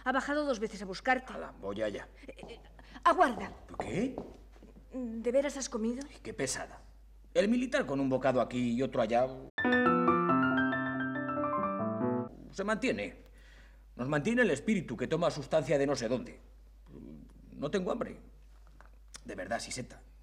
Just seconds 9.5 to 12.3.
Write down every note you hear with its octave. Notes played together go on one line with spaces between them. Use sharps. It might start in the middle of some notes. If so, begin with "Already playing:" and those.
A6
B3
A6
F3 E6
F3 D6
C3 E6
F6
C3
G6
C3 A6
A6
C3
G6
D4 A6
E6
D4
D6
C6
G3
D6
A2
B2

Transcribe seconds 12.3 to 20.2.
se mantiene. Nos mantiene el espíritu que toma sustancia de no sé dónde. No tengo hambre. De verdad, Siseta.